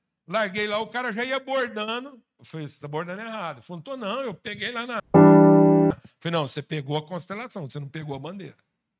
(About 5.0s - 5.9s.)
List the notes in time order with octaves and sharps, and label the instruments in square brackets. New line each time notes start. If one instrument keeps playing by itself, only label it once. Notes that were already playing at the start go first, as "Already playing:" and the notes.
[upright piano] E3 G3 D4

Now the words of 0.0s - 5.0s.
larguei lá, o cara já ia bordando. Eu falei, você está bordando errado. Ele falou, não, eu peguei lá na.